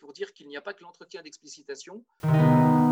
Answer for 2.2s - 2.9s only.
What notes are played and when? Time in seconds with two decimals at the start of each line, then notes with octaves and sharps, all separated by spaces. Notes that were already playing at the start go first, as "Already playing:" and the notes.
2.23 D#3
2.28 C3
2.33 D#4
2.39 B3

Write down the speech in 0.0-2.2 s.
pour dire qu'il n'y a pas que l'entretien d'explicitation